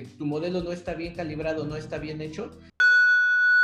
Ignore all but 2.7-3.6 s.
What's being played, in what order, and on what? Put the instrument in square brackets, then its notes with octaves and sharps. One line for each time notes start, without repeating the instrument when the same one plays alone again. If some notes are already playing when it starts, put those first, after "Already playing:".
[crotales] F#6